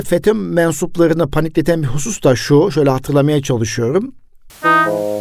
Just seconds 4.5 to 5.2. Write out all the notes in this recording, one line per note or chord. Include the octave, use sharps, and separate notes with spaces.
E3 D#4
G#2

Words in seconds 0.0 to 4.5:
FETÖ mensuplarını panikleten bir husus da şu, şöyle hatırlamaya çalışıyorum.